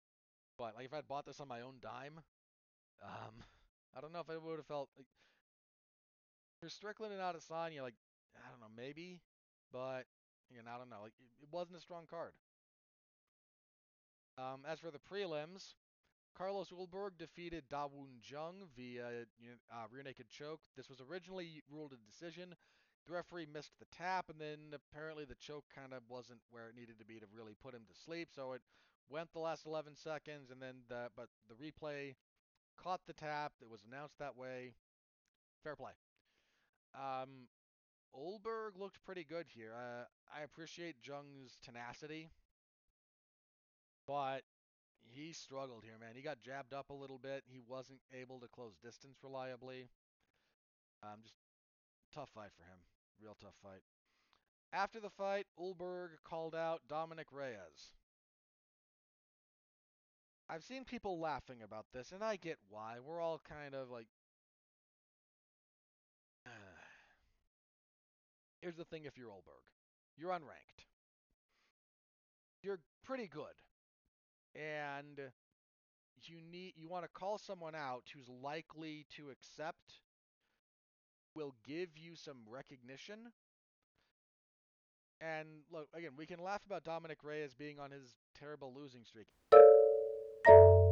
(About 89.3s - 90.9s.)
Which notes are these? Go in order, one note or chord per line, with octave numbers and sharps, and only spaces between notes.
A4 A#4 C#5 D5 F5 E6
F#2 A4 D5 E5 A#5 A#6